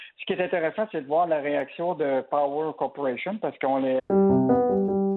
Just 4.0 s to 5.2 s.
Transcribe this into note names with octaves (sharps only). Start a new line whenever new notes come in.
G3
C3
B3
G3
G3